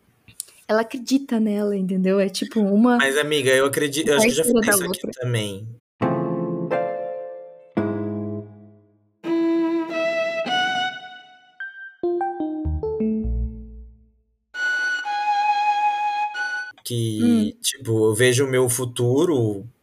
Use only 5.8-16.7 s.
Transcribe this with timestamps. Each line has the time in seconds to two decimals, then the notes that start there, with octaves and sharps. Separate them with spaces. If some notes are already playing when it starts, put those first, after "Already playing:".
6.02 C#3 E3 F3 A3 C4
6.71 A4 C5 D5 F5
7.77 G#2 G#3 E4
9.24 E4
9.93 E5
10.47 F#5
11.60 G6
12.03 F4
12.21 G5
12.40 D#4
12.65 D#2
12.83 A4
13.00 A3
13.24 A#1
14.57 F#6
15.07 G#5
16.35 F#6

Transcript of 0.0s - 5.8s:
ela acredita nela, entendeu? É tipo uma. Mas, amiga, eu acredito. Eu acho que já falei isso aqui também.